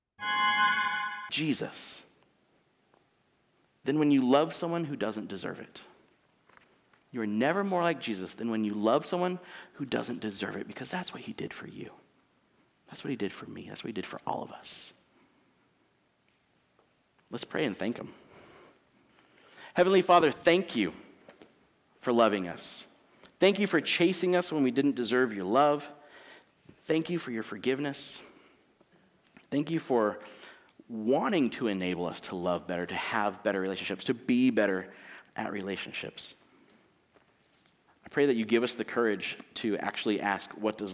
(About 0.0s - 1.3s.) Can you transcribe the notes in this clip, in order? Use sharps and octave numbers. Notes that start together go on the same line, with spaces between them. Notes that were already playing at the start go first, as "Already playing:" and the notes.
G#5 C6 C#6 F#6 G#6 A6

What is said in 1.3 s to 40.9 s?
Jesus than when you love someone who doesn't deserve it. You are never more like Jesus than when you love someone who doesn't deserve it because that's what he did for you. That's what he did for me. That's what he did for all of us. Let's pray and thank him. Heavenly Father, thank you for loving us. Thank you for chasing us when we didn't deserve your love. Thank you for your forgiveness. Thank you for wanting to enable us to love better, to have better relationships, to be better at relationships. I pray that you give us the courage to actually ask, What does